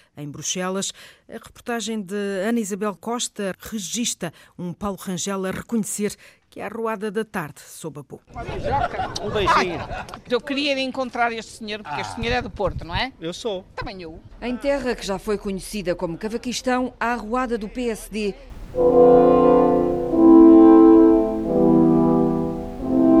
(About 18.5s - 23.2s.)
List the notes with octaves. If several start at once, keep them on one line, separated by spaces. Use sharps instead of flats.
D3 F3 C4 F4 B4
A3 C4 E4
E3 G3 B3
C3 F3 A3 C4 E4